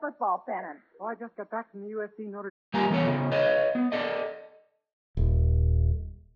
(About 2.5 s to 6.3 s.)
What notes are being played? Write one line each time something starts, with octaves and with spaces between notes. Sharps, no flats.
G3 A#3 G4 A#4 G#5 A#5
E3 B3 A4 C#5
C#3 B3
B4 C#5 D#5
B3
A4 D5 D#5
D#1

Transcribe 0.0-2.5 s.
football pennant? Oh, I just got back from the USC Notre